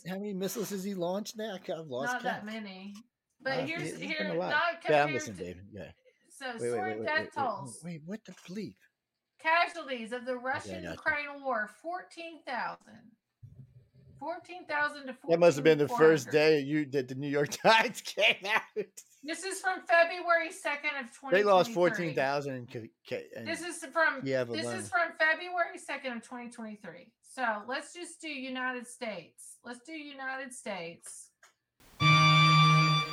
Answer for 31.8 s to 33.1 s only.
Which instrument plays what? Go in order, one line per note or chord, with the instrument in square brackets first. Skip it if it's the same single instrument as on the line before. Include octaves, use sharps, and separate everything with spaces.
[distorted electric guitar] D#3 [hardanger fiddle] D6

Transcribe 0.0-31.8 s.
How many missiles has he launched now? I've lost Not count. that many. But Uh, here's here a lot. not Yeah, I'm compared listening, to, David. Yeah. so Wait, wait, soaring wait, wait, death wait, wait, tolls. wait, what the bleep? Casualties of the Russian. Ukraine war 14,000. Fourteen thousand to That must have been the first day you that the New York Times came out. This is from February second of twenty. They lost fourteen thousand in, Ca- Ca- in This is from Kiev this alone. is from February second of twenty twenty three. So let's just do United States. Let's do United States.